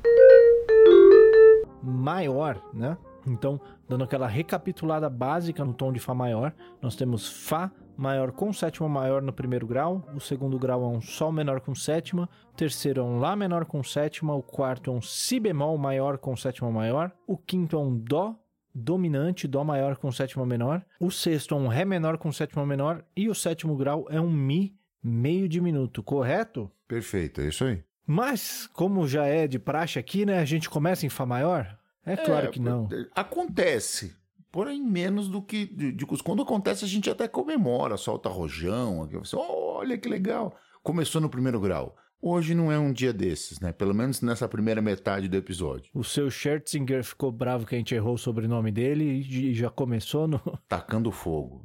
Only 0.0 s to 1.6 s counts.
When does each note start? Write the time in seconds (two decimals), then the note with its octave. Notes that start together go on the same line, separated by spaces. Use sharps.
0.05 A#4
0.17 C5
0.30 A#4
0.69 A4
0.86 F4
0.91 G4
1.11 A4
1.33 A4